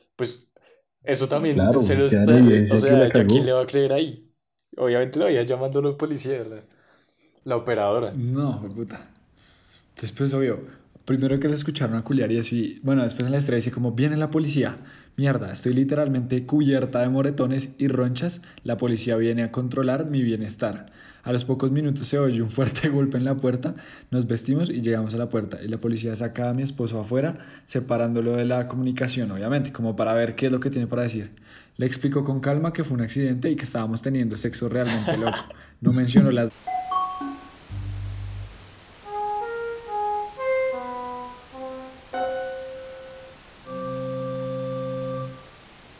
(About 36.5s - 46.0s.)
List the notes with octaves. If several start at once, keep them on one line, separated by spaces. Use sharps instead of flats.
F#5
C#6
C#4
G1 G2
G#4
A#4
G#4
C5
B3
C4
C4 F#5
C3 F#3 C4 C5 D6